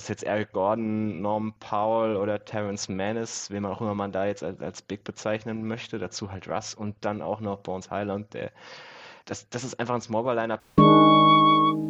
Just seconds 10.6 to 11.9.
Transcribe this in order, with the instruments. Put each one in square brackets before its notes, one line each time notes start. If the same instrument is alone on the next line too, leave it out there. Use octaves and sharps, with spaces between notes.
[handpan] D#3 G#3 D4 [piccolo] C#6